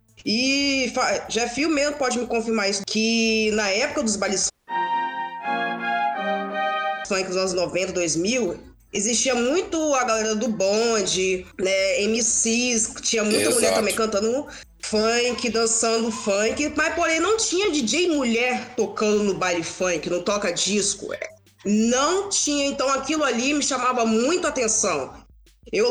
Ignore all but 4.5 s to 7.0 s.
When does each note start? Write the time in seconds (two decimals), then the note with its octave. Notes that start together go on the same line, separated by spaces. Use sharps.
4.71 F3 C4 G5 A#5
5.44 F3 A#3 C#4 F5 G#5
5.80 F5 G#5
6.16 G3 C#4 D#5 G5
6.52 D#5 G5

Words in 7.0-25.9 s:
funk dos anos 90, 2000, existia muito a galera do bonde, né, MCs, tinha muita Exato. mulher também cantando funk, dançando funk, mas porém não tinha DJ mulher tocando no baile funk, no toca disco. É. Não tinha, então aquilo ali me chamava muito atenção. Eu,